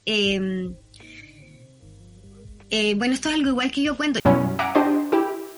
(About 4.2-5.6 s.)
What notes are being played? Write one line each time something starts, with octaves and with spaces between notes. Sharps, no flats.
F#2 B2 F#3 G3 C#4 E4
E5 F#5 G#5 A#5 D6 D7
D4 G4 C5 D#5
E4 G4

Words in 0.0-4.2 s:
Em, eh, bueno, esto es algo igual que yo cuento.